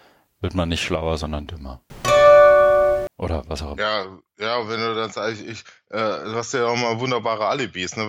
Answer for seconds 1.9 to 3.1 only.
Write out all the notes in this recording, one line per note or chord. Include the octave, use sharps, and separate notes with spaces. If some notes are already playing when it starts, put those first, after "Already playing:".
F#4 D5